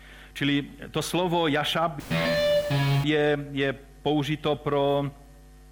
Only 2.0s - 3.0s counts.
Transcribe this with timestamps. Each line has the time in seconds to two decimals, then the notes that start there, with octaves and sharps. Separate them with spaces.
2.11 E2
2.25 D5
2.71 C#3